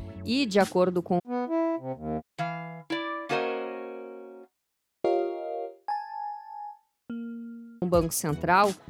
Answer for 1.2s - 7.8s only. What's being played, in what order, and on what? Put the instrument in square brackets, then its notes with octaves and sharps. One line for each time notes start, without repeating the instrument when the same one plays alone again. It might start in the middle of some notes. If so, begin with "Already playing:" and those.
[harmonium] B3
E4
C3
D#2
[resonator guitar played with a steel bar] E3 F5
E4 D5
A#3 C#4 F#4 A#4 C5 D#5
[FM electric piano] F4 G4 A#4 C#5 D#5 F5
G#5 A5
A#3